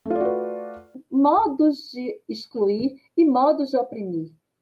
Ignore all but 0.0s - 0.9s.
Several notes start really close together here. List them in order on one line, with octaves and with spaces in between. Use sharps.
A3 F4 D5 F#4 B4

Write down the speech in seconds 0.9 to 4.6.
modos de excluir e modos de oprimir.